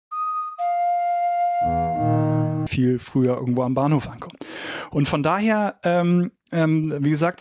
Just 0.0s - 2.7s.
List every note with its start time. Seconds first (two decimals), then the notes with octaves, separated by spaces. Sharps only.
0.12 D#6
0.59 F5
1.62 E2
1.97 A#2 D#3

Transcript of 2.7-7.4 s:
viel früher irgendwo am Bahnhof ankommt. Und von daher ähm, ähm, wie gesagt,